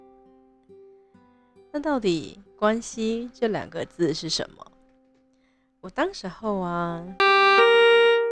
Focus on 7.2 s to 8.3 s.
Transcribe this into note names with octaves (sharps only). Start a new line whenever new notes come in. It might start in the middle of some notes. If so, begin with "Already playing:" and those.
Already playing: G4
A#4